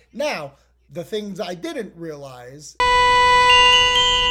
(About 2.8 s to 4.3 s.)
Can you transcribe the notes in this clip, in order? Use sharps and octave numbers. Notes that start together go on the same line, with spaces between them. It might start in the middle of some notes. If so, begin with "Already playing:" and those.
Already playing: B4
F7
F7
F#7
G7